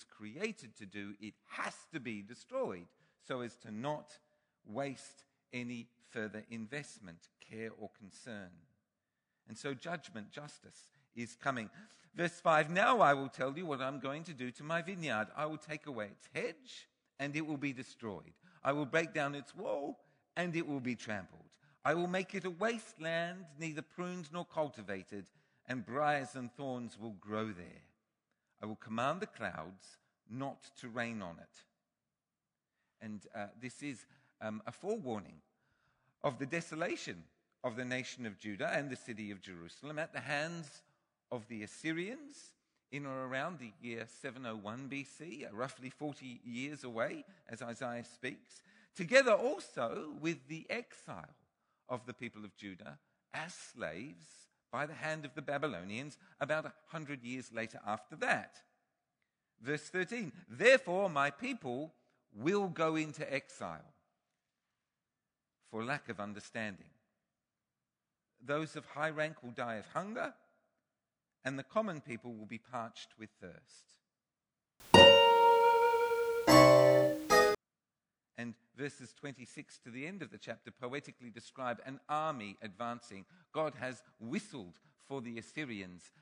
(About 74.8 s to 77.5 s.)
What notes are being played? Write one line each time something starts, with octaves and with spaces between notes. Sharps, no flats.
F4 A#4 C5 C#5 A#5
C3 D#4 D5 A5 C#6 D6
G#4 B4 D#5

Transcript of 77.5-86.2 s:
And verses 26 to the end of the chapter poetically describe an army advancing. God has whistled for the Assyrians,